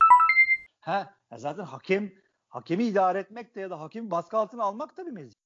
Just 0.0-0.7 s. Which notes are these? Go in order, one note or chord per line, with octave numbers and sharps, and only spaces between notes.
E6
B5
E6
C7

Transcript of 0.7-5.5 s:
Ha zaten hakem hakemi idare etmek de ya da hakemi baskı altına almak da bir meziyet.